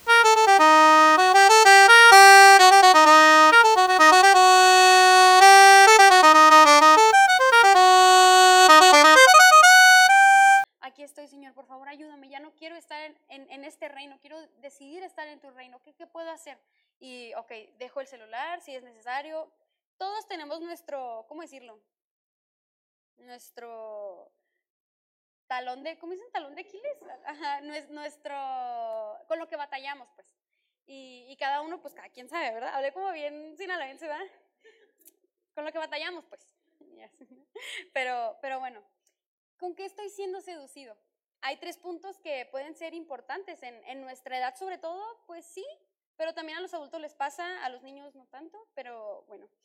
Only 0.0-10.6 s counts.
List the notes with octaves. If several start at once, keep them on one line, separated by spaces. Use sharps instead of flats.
A#4
A4
A4
G4
D#4
F#4
G4
A4
G4
A#4
G4
F#4
G4
F#4
D#4
D#4
A#4
A4
F#4
F#4
D#4
F#4
G4
F#4
G4
A4
G4
F#4
D#4
D#4
D#4
D4
D#4
A4
G5
F#5
C5
A#4
G4
F#4
D#4
F#4
D4
D#4
C5
F#5
D#5
F#5
D#5
F#5
G5